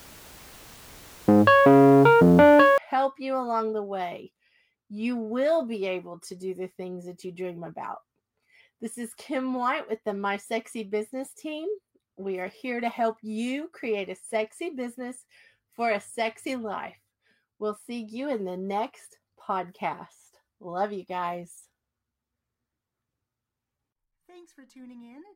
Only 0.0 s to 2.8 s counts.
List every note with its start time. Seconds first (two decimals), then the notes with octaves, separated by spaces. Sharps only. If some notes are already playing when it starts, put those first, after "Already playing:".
1.28 G#2
1.47 C#5
1.66 C#3
2.05 A#4
2.21 F2
2.39 D4
2.59 C#5